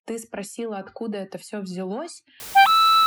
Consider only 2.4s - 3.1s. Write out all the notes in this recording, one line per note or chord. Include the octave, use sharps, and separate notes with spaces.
G5
E6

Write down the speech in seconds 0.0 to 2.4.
Ты спросила, откуда это все взялось.